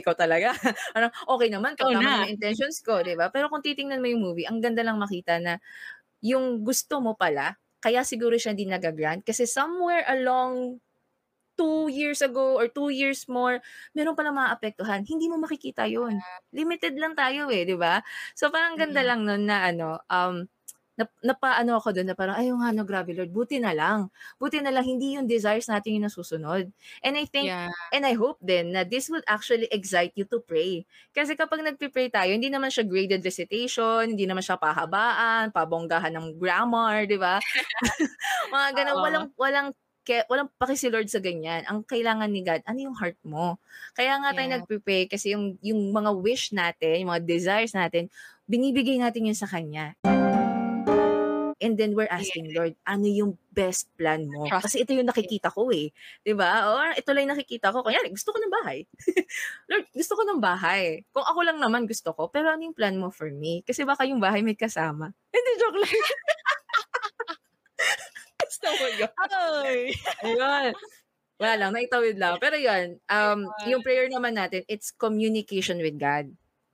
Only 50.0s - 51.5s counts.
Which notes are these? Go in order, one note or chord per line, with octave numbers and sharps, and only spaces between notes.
G3 C4 F5 G5
A#3 C#4
D4 G#4 D5 D#5